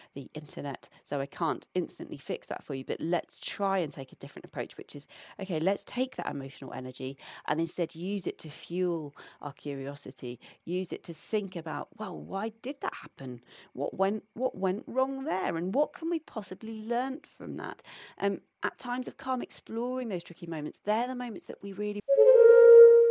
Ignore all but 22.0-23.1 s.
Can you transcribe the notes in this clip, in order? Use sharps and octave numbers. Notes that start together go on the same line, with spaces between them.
C#5
A4
C5
A#4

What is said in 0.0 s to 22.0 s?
the internet, so I can't instantly fix that for you. But let's try and take a different approach, which is okay, let's take that emotional energy and instead use it to fuel our curiosity, use it to think about, well, why did that happen? What went what went wrong there? And what can we possibly learn from that? Um, at times of calm, exploring those tricky moments, they're the moments that we really,